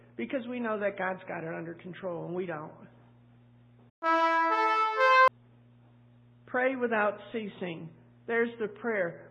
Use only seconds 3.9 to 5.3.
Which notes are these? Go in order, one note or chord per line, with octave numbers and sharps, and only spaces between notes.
E4
A4
C5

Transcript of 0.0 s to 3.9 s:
Because we know that God's got it under control and we don't.